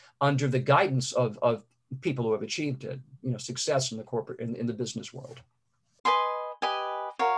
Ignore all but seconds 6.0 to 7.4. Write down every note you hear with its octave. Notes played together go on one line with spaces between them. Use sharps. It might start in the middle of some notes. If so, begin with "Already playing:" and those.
B4 D#5 G#5 C6
G4 B4 D#5 G#5
F#4 A#4 C#5 F5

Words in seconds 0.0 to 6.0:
under the guidance of, of people who have achieved it, you know, success in the corporate in, in the business world.